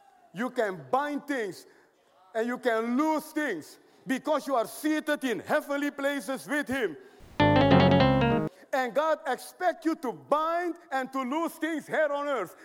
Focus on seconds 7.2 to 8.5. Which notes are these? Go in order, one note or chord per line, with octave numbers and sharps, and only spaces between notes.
G#1 D4
C4
C#4
F#2 C#3 F3 A3 C4
C#4
C#4
C#2 C4
A#3
D#3 G#3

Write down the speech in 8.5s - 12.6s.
And God expects you to bind and to loose things here on earth.